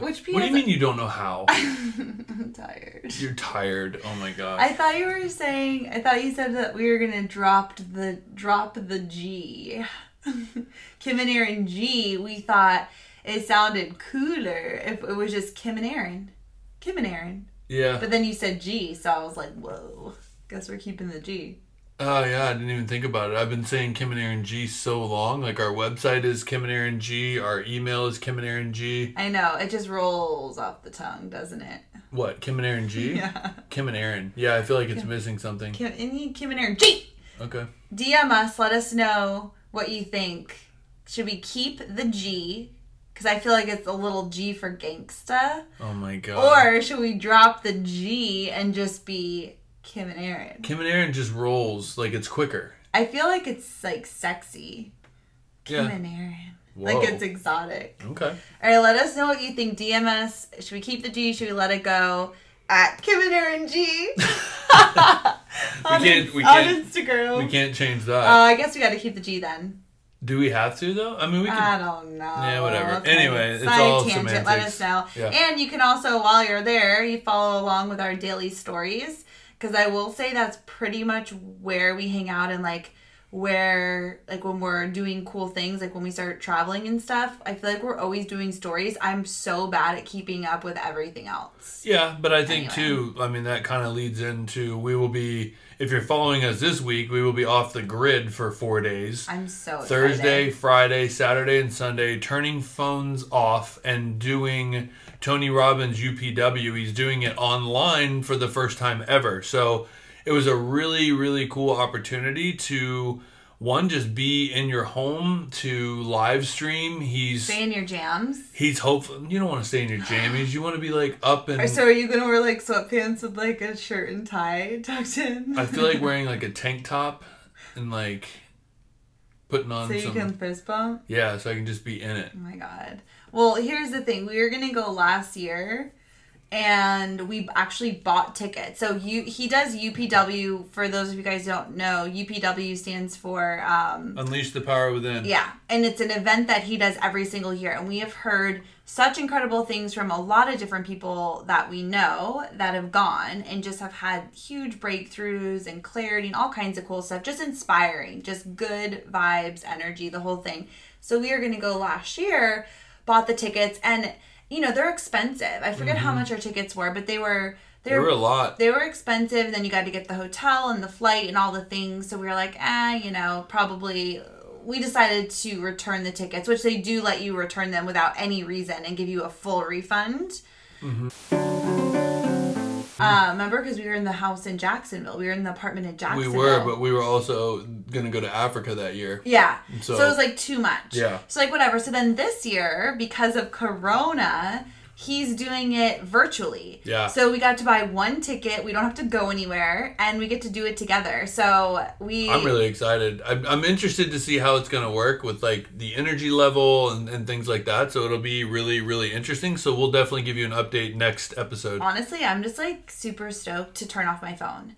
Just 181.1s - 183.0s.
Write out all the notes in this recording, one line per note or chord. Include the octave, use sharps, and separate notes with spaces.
F#2 D3 F#3 D4
F#2 D3 F#3
C4
F#2 D3 F#3 D4
F#2 D3 F#3 C4
A2 A3 C4